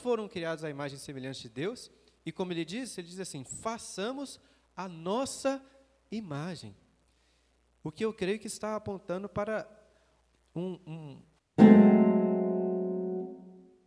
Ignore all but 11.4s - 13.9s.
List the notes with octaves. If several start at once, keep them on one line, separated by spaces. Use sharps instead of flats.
F#3 G#3 A3 C4